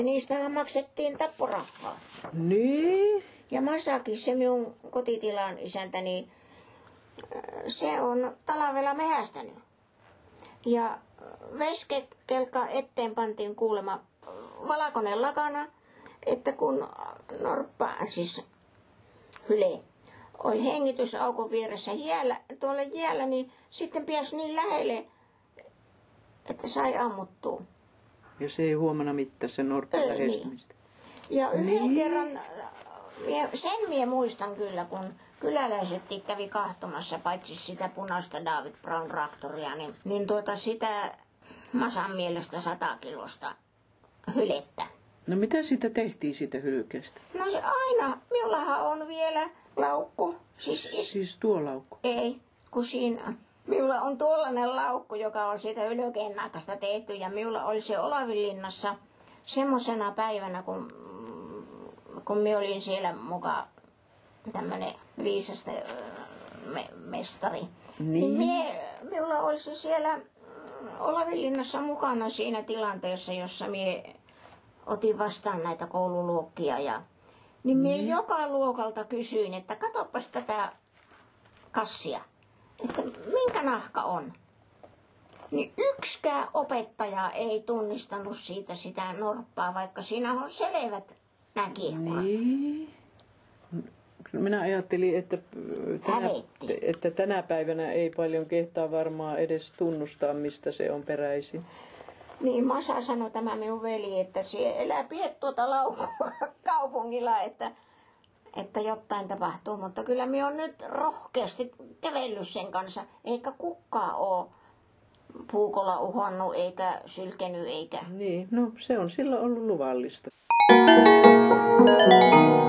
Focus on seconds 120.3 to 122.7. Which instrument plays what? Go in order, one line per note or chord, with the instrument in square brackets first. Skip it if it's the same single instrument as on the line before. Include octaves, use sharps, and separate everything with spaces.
[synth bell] A#5
G#5
[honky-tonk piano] A#3 [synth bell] F#4 F#5
[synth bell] E4 E5
[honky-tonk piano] A#3
[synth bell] G#4 G#5
[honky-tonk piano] A#3 [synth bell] G#4 G#5
[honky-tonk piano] A#4
B3
[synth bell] D#5
E5
[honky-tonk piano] F#3
[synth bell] F#5
G#5
[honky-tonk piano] D#3 [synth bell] A#4 A#5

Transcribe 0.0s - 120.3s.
niistä maksettiin tapporahaa. Niin. Ja Masaki, se minun kotitilan isäntäni, äh, se on talvella mehästänyt. Ja veskekelka eteen pantiin kuulema valkoinen lakana, että kun norppa, siis hyle, oli hengitysaukon vieressä jäällä, tuolla jäällä, niin sitten pääsi niin lähelle, että sai ammuttua. Ja se ei huomana mitään se norppa Ei, lähestymistä. Ja yhden Niin. kerran, sen mie muistan kyllä, kun kyläläiset kävi kahtomassa, paitsi sitä punaista David Brown traktoria, niin, niin tuota sitä Masan mielestä sata kilosta hylettä. No mitä siitä tehtiin siitä hylkeestä? No se aina, minullahan on vielä laukku, siis is, Siis tuo laukku. ei, kun siinä, minulla on tuollainen laukku, joka on siitä ylökeen nakasta tehty, ja minulla oli se Olavinlinnassa semmoisena päivänä, kun, kun minä olin siellä mukaan tämmöinen viisasta me, mestari. Niin. niin mie, minulla oli se siellä Olavinlinnassa mukana siinä tilanteessa, jossa mie otin vastaan näitä koululuokkia ja niin minä Niin. joka luokalta kysyin, että katoppas tätä kassia, että minkä nahka on. Niin yksikään opettaja ei tunnistanut siitä sitä norppaa, vaikka siinä on selvät nämä kiehkurat. Niin. Minä ajattelin, että tänä, Hävetti. että tänä päivänä ei paljon kehtaa varmaan edes tunnustaa, mistä se on peräisin. Niin Masa sanoi tämä minun veli, että se elää piet tuota laukua kaupungilla, että, että jotain tapahtuu. Mutta kyllä minä on nyt rohkeasti kävellyt sen kanssa, eikä kukaan ole puukolla uhonnut, eikä sylkenyt, eikä... Niin, no se on silloin ollut luvallista